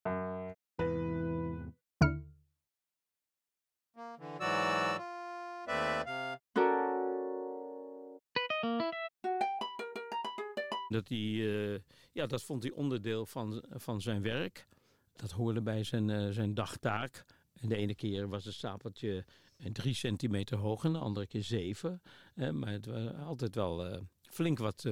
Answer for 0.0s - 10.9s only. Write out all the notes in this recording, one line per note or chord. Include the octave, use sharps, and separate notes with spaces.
F#2
E2 G#2 C3 E3 B4
D#2 D3 E4 F6 C#7
A#3
D3 E3
G#2 E3 F#3 F#4 D5 E6
F4
D#2 A3 C4 B4 D5 E5
C3 F5
C#4 F#4 A4 A#4 D5
B4
D#5
A#3
E4
E5
F#4
G5
B5
A#4
A#4
A#5
B5
G#4
D5
B5